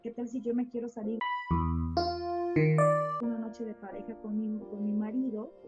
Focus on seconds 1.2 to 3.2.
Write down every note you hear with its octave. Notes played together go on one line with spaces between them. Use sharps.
B5
E2
F4
D#3
D5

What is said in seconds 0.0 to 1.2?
¿qué tal si yo me quiero salir